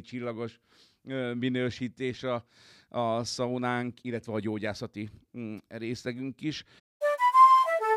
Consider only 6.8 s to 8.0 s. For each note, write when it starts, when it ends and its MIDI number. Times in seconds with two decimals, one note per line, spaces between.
7.02 7.13 74
7.19 7.30 83
7.33 7.66 84
7.66 7.80 76
7.80 7.92 69